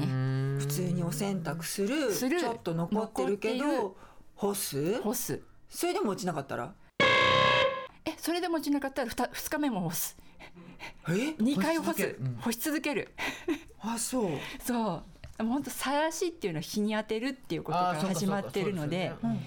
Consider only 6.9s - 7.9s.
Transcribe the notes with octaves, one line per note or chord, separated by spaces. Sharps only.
C5 C#5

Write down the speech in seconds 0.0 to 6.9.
うん。普通にお洗濯するする。ちょっと残ってるけど干す？干す。それでも落ちなかったら？